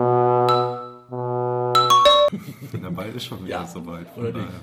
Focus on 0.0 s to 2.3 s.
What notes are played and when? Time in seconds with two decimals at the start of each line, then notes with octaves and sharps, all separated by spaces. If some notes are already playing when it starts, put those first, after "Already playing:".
Already playing: B2
0.49 E6
1.11 B2
1.75 E6
1.90 C#6
2.05 D5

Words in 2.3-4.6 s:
Na, bald ist schon wieder Ja. soweit. Oder nicht?